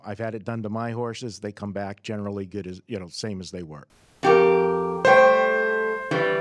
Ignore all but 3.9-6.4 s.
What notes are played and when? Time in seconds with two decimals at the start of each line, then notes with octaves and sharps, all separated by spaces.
4.23 F2 G4 A#4
5.05 G3 A3 C5 G5
6.11 E3 G3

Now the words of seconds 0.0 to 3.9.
I've had it done to my horses. They come back generally good as, you know, same as they were.